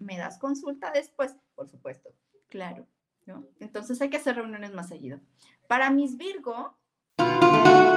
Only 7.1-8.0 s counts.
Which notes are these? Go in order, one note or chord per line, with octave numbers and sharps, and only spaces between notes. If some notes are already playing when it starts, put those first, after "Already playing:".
B2 F4
F4
A3
F#4